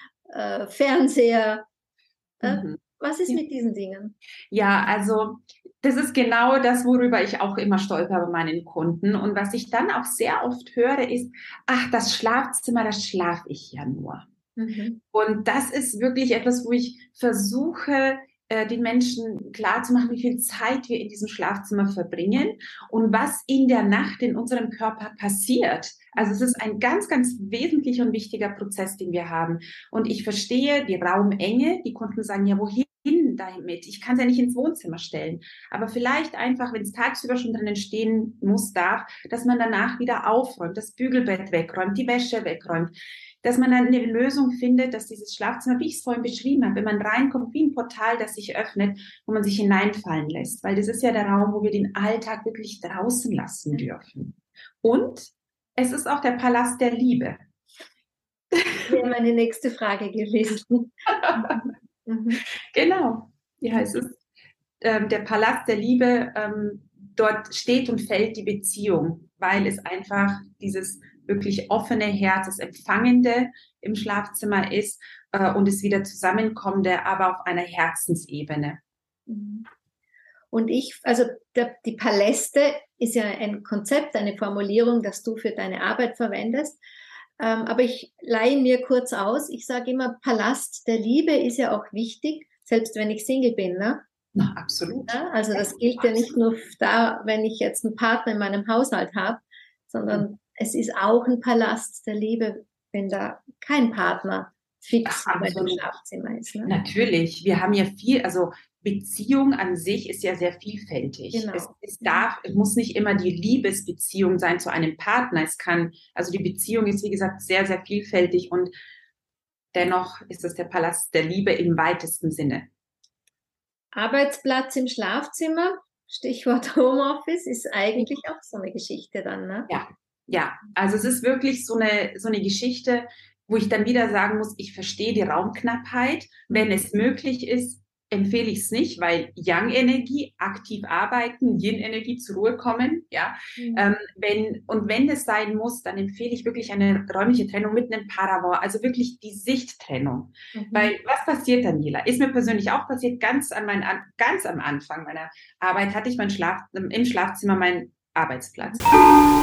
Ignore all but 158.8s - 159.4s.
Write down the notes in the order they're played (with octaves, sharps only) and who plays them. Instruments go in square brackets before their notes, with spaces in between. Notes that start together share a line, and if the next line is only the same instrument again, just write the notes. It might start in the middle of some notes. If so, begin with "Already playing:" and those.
[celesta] A#5
D4 F#4 A4 A5